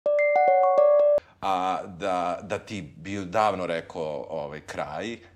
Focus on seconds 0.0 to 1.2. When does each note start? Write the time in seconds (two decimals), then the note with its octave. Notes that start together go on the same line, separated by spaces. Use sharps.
0.06 D5
0.19 C7
0.36 F#5
0.48 C#5
0.63 C#6
0.78 D5
0.99 D5